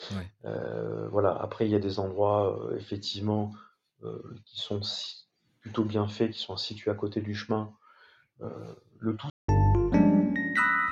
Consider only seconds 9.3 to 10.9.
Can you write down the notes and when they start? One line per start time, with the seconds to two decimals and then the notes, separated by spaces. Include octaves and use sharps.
9.48 G1 G2 A5
9.75 F4
9.92 F3 G3 G#3 A#3 C#4 D4
10.36 A#6
10.56 B5 D#6 E6 F#6 A#6 B6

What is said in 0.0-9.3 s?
Euh, voilà. Après, il y a des endroits euh, effectivement qui sont plutôt bien faits, qui sont situés à côté du chemin. le tout,